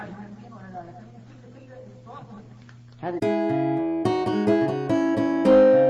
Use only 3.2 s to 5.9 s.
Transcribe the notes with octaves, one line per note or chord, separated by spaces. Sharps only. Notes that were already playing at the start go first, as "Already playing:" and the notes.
G#3 E4 G#4
C#3
E2
E2 D#4 F#4
D#4 F#4
G#3
E4 G#4
C#3
D#4 F#4
E2 C#4 E4
E2 C#4 E4
G#3 C4 D#4
C#3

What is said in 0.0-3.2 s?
عنهم يمكن ولا لا هذا